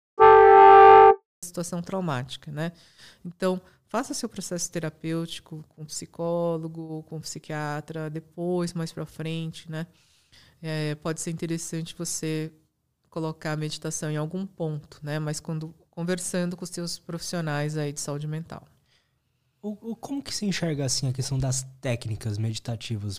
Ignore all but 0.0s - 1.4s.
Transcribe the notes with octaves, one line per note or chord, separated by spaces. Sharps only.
G4 A4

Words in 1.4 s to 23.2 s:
situação traumática, né? Então, faça seu processo terapêutico com psicólogo, com psiquiatra, depois, mais para frente, né? É, pode ser interessante você colocar a meditação em algum ponto, né? Mas quando conversando com os seus profissionais aí de saúde mental. O, o, como que se enxerga assim a questão das técnicas meditativas?